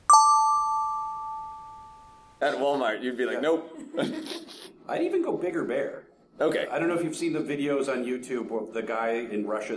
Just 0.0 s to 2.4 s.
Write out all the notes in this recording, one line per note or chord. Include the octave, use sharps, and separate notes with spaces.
A5 D6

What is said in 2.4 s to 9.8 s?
at Walmart, you'd be like, nope. I'd even go bigger bear. Okay. I don't know if you've seen the videos on YouTube of the guy in Russia